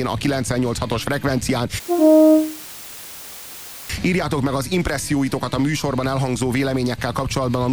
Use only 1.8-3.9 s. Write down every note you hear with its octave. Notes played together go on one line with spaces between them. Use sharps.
F4
D#4